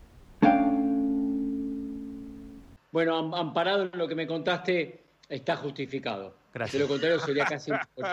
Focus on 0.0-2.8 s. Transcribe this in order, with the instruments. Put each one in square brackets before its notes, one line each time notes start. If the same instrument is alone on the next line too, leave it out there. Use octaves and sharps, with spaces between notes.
[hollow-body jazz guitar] A3 C#4 D4 F5 G5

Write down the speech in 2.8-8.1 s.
Bueno, amparado en lo que me contaste, está justificado. Gracias. De lo contrario sería casi un